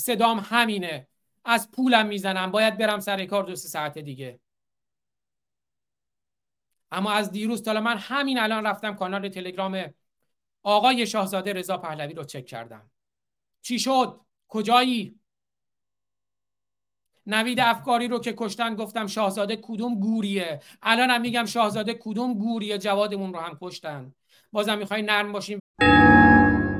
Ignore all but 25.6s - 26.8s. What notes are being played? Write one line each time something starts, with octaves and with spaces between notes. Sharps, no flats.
G1 D#2 D4 B4 G#5 A#6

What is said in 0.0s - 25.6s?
صدام همینه. از پولم می‌زنم. باید برم سر کار دو ساعت دیگه. اما از دیروز تا من همین الان رفتم کانال تلگرام آقای شاهزاده رضا پهلوی رو چک کردم. چی شد؟ کجایی؟ نوید افکاری رو که کشتن گفتم شاهزاده کدوم گوریه؟ الانم میگم شاهزاده کدوم گوریه؟ جوادمون رو هم کشتن. بازم می‌خوای نرم باشین